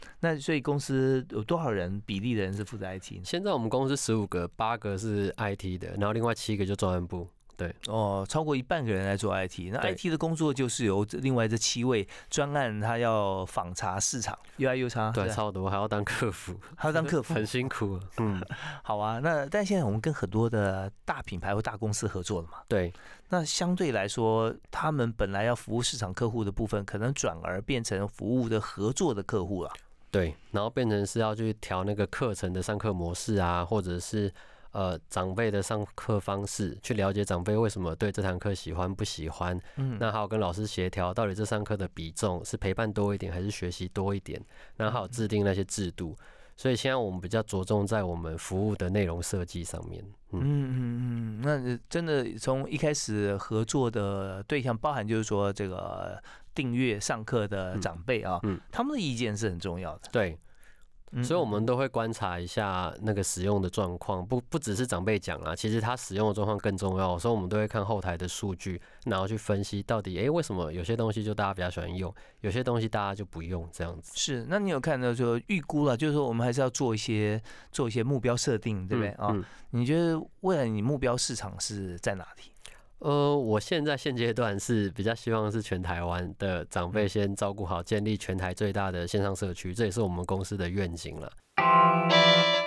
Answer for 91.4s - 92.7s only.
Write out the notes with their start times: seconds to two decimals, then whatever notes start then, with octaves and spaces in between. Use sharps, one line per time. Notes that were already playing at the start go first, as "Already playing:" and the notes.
91.58 E3 F3 G4 A5 C6
92.09 E4 D5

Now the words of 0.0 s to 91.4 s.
那所以公司有多少人比例的人是负责 IT？现在我们公司十五个，八个是 IT 的，然后另外七个就专案部。对哦，超过一半个人来做 IT，那 IT 的工作就是由另外这七位专案，他要访查市场，UI、U 差，对，差不多还要当客服，还要当客服， 很辛苦。嗯，好啊，那但现在我们跟很多的大品牌或大公司合作了嘛？对，那相对来说，他们本来要服务市场客户的部分，可能转而变成服务的合作的客户了。对，然后变成是要去调那个课程的上课模式啊，或者是。呃，长辈的上课方式，去了解长辈为什么对这堂课喜欢不喜欢。嗯，那还有跟老师协调，到底这上课的比重是陪伴多一点，还是学习多一点？那还有制定那些制度。所以现在我们比较着重在我们服务的内容设计上面。嗯嗯嗯，那真的从一开始合作的对象，包含就是说这个订阅上课的长辈啊，嗯，他们的意见是很重要的。对。所以，我们都会观察一下那个使用的状况，不不只是长辈讲啦，其实他使用的状况更重要。所以，我们都会看后台的数据，然后去分析到底，哎，为什么有些东西就大家比较喜欢用，有些东西大家就不用这样子。是，那你有看到说预估了，就是说我们还是要做一些做一些目标设定，对不对啊？你觉得未来你目标市场是在哪里？呃，我现在现阶段是比较希望是全台湾的长辈先照顾好，建立全台最大的线上社区，这也是我们公司的愿景了。